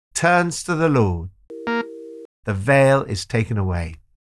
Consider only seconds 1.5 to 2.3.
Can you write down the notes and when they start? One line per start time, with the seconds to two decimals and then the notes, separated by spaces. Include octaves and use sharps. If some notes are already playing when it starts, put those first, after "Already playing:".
Already playing: E4 G4 A#4
1.67 A#3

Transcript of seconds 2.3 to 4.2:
the veil is taken away.